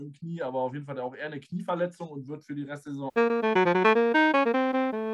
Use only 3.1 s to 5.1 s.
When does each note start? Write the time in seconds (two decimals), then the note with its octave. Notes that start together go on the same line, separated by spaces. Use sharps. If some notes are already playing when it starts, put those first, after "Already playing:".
3.16 A#3
3.29 A#3
3.42 A3
3.55 F#3
3.65 F3
3.74 F#3
3.84 A3
3.95 A#3
4.14 D#4
4.34 C#4
4.46 A#3
4.54 C4
4.73 C4
4.92 A3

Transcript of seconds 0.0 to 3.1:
im Knie, aber auf jeden Fall auch eher eine Knieverletzung und wird für die Restsaison